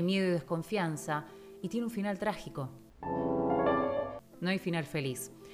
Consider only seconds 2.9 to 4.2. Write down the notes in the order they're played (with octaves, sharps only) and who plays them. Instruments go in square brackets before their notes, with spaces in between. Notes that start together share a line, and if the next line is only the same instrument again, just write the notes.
[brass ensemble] F2 C#3 E3 G3 [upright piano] A5
[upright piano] F5
C#5
D5
C#5
D5